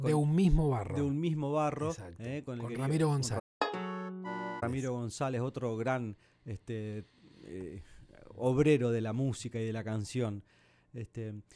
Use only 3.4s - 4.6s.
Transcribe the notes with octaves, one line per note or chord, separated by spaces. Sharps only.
G#4
F#3 A4 C#5
A#2 D4 B5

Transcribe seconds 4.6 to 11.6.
Ramiro González, otro gran este, eh, obrero de la música y de la canción. Este,